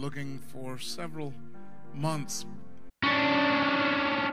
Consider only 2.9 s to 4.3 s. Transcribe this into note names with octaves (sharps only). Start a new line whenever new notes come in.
C#4 D4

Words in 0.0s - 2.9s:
looking for several months